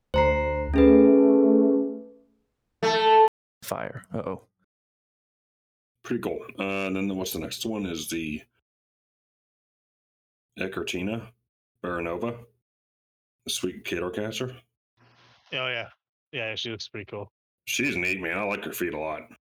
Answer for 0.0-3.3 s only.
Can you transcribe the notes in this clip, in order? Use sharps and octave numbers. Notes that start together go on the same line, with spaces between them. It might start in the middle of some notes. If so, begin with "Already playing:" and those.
D2 C5 A#5 C7
A3 C#4 G#4 B4
A3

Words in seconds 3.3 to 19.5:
Fire. Uh oh. Pretty cool. Uh, and then what's the next one? Is the Ekaterina Baranova, the sweet Kato caster. Oh yeah. Yeah, she looks pretty cool. She's neat, man. I like her feet a lot.